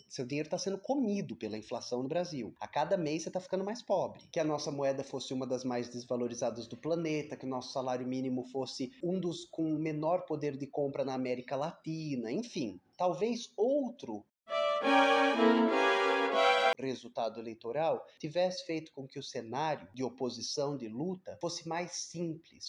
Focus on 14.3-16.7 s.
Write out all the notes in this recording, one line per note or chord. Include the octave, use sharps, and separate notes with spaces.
D5 E5
C#4 A#4 C#5 D5 G5 G#5
A#3 C4 E4 A4 A#4
C#4 G4 A#4 B4 F5 G#5
B4 C#5 E5 F5 G5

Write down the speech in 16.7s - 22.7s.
resultado eleitoral tivesse feito com que o cenário de oposição, de luta, fosse mais simples,